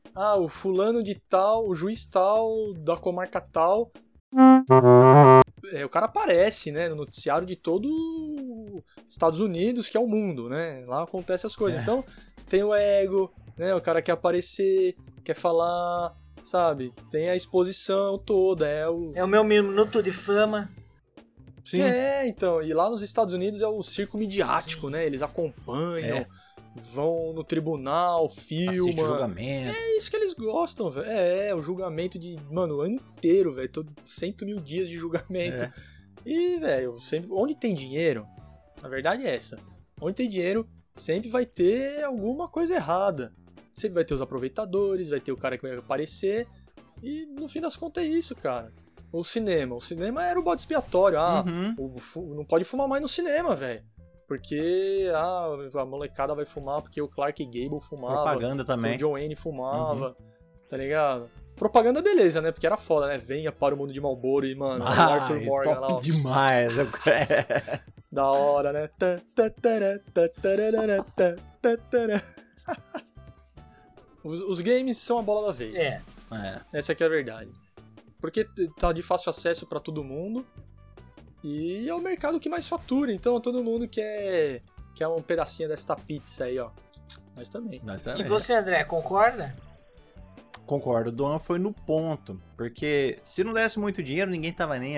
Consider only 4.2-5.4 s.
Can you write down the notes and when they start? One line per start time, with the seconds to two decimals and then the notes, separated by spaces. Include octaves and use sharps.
4.35 C4
4.70 C3
4.80 B2
5.02 C3
5.13 D3
5.24 C3